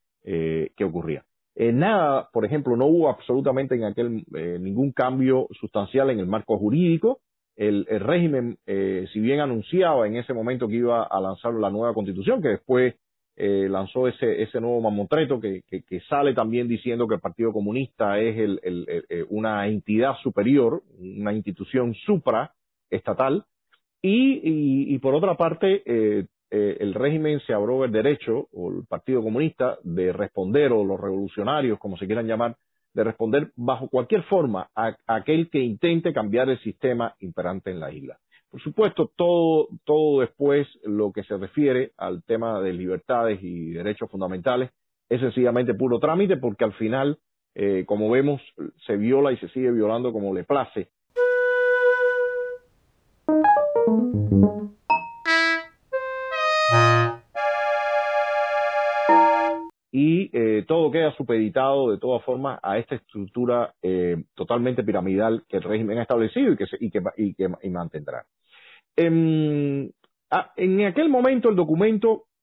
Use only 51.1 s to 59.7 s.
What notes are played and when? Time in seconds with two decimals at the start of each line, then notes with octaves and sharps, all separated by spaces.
51.16 B4
53.29 D#4
53.44 G#5
53.57 D5
53.76 A#4
53.87 A3
53.99 B3
54.14 G#2
54.32 G2
54.43 G#3
54.90 A#5
55.26 E4
55.93 C5
56.33 D#5
56.71 A#2
57.36 D5 F5 G#5
59.09 E4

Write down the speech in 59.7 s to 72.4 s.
y eh, todo queda supeditado de todas formas a esta estructura eh, totalmente piramidal que el régimen ha establecido y que, y que, y que y mantendrá. En, en, aquel momento el documento